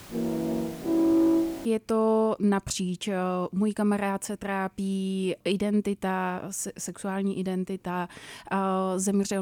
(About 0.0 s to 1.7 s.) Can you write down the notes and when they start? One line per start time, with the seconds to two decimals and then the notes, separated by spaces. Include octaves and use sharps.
0.10 F#2 E3 A#3
0.82 B2 G3 C#4 E4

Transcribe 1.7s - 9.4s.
je to napříč. Můj kamarád se trápí identita, sexuální identita, zemřel